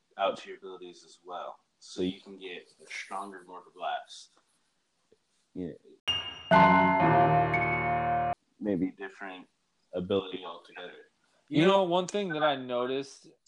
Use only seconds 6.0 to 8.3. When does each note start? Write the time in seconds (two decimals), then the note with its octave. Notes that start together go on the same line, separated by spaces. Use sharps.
6.08 F7
6.51 F#2 E5 A5 C6 F#6 C7
7.00 D#2 A#2
7.54 C#7